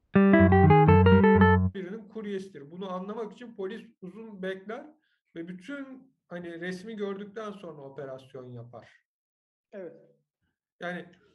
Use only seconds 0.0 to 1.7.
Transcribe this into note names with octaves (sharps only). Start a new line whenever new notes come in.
G3
E4
F#2
G4
D#3
G#4
F#2 A4
A#4
G3
A4
F#2
A4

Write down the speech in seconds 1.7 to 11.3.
birinin kuryesidir. Bunu anlamak için polis uzun bekler ve bütün hani resmi gördükten sonra operasyon yapar. Evet. Yani